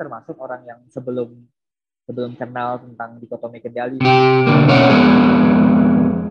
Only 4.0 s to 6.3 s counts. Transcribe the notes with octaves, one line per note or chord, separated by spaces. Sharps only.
C3 G4
B2 D3 A#3
B2 C#4 C#5 E5 F#5
F2 C#3 G#3 B3 G#4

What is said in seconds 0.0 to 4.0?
termasuk orang yang sebelum sebelum kenal tentang dikotomi kendali